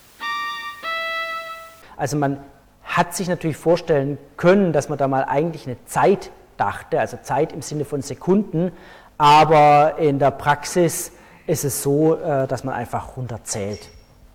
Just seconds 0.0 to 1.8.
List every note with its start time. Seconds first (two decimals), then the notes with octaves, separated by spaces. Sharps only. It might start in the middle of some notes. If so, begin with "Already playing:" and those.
0.20 A#5 D6
0.83 E5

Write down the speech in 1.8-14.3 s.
Also man hat sich natürlich vorstellen können, dass man da mal eigentlich eine Zeit dachte, also Zeit im Sinne von Sekunden, aber in der Praxis ist es so, äh, dass man einfach runterzählt.